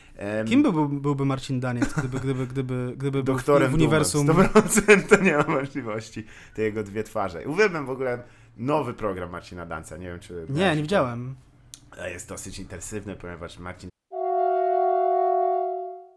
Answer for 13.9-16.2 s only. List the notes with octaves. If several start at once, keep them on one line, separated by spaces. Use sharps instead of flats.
F#4 E5 F5